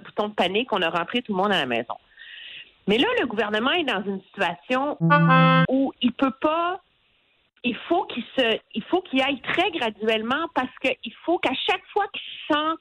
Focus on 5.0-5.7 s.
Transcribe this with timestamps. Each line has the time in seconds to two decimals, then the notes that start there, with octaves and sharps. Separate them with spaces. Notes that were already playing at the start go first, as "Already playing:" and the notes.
Already playing: E3
5.11 D4
5.29 C4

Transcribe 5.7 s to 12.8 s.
où il peut pas. Il faut qu'il se, il faut qu'il aille très graduellement parce qu'il faut qu'à chaque fois qu'il sent